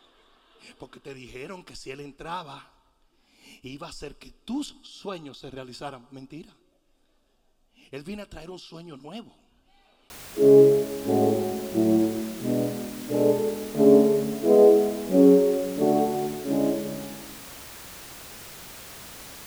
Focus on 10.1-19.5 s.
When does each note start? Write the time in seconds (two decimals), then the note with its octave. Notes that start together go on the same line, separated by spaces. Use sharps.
10.38 C#3 G#3 C#4 E4 G#4
11.05 A2 G#3 C#4 F#4 A4
11.73 A2 F#3 A3 E4
12.40 B2 G#3 B3 D4
13.07 B2 G#3 D4 A4
13.75 D3 A3 C#4 G#4
14.43 G#3 B3 E4 G#4
15.09 F#3 C#4 G#4
15.77 D3 A3 D4 F#4 A4
16.45 D3 G#3 C#4 E4 G#4